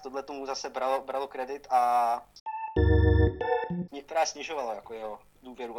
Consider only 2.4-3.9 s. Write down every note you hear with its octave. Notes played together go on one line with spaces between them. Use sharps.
A5
D2 G2 D#4 F#4 A#4 A6
A#4 B4 F#5 A5 A6
F3